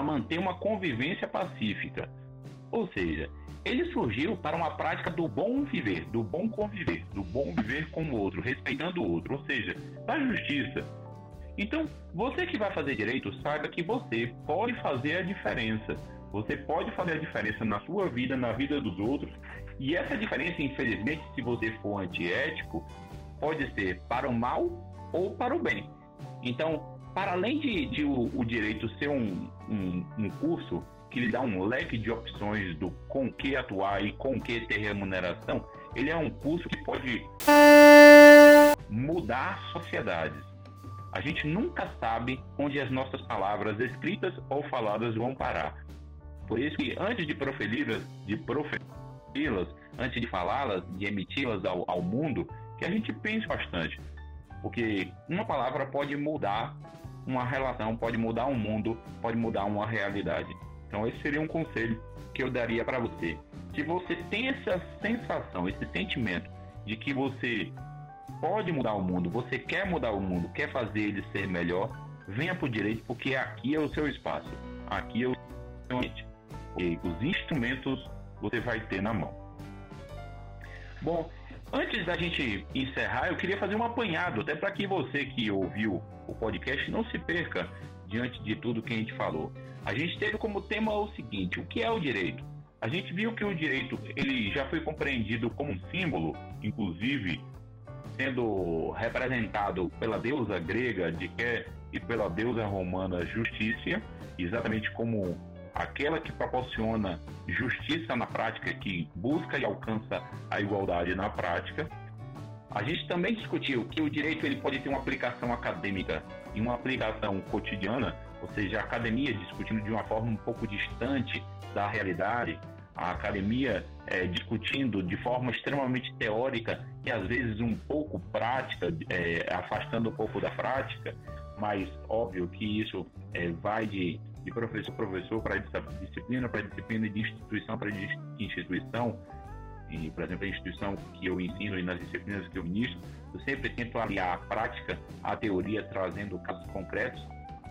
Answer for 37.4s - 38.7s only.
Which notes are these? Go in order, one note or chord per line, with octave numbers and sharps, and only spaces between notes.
D4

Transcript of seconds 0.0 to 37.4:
manter uma convivência pacífica. Ou seja, ele surgiu para uma prática do bom viver, do bom conviver, do bom viver com o outro, respeitando o outro, ou seja, da justiça. Então, você que vai fazer direito, saiba que você pode fazer a diferença. Você pode fazer a diferença na sua vida, na vida dos outros. E essa diferença, infelizmente, se você for antiético, pode ser para o mal ou para o bem. Então, para além de, de o, o, direito ser um, um, um, curso que lhe dá um leque de opções do com que atuar e com que ter remuneração, ele é um curso que pode